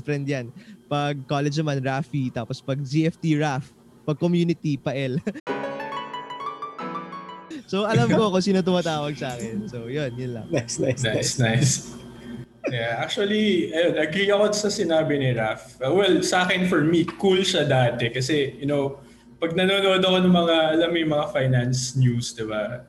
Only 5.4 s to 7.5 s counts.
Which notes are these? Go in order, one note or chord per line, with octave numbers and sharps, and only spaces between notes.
D2 C#3 G#3 B4
C#5
A5
C#6
B5
B5
B5
C#6
D6
D6
F#2 E3 B3 E6
D6
C#6
B5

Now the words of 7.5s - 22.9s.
so alam ko kung sino tumatawag sa akin. So yun, yun lang. Nice, nice, nice. Nice, nice. Yeah, actually, ayun, agree ako sa sinabi ni Raf. Uh, well, sa akin, for me, cool siya dati kasi, you know, pag nanonood ako ng mga, alam mo yung mga finance news, di ba?